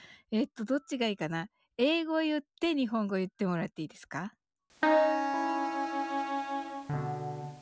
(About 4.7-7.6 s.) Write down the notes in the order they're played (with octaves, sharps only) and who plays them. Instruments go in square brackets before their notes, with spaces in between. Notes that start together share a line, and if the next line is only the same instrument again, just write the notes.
[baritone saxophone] C#4 [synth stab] D#4
[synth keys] E4
B2 D3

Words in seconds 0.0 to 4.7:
えっと、どっちがいいかな？英語言って日本語言ってもらっていいですか？